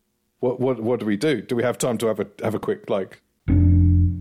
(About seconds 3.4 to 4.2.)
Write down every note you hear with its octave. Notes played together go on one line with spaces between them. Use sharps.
F1 C4 D4